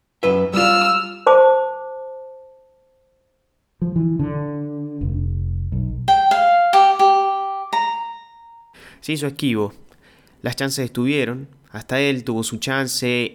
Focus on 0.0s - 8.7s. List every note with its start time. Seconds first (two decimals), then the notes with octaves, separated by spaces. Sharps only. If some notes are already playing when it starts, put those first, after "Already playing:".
0.23 F#2 B4 E5
0.53 G3 F4 E6 F6
1.27 C5 A5 D6
3.82 F3
3.96 E3
4.19 D3
5.01 F1
5.72 B1
6.08 G5
6.31 F5
6.73 G4
6.99 G4
7.73 A#5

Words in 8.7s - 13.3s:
Se hizo esquivo. Las chances estuvieron. Hasta él tuvo su chance.